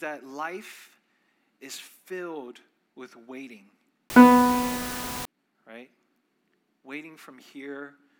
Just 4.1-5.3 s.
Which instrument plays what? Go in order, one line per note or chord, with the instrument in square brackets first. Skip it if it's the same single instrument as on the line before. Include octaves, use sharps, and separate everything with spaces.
[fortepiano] B3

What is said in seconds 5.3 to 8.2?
right? Waiting from here,